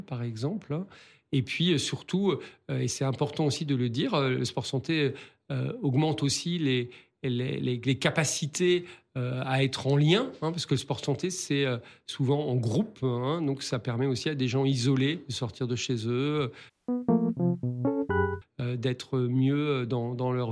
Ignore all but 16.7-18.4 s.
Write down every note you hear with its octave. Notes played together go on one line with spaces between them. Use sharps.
B3
F3 A3 A#3
C3 F3
B2
C#4 A4
F#2 G4 G#4 B5 F#6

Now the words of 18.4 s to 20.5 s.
euh, d'être mieux dans, dans, leur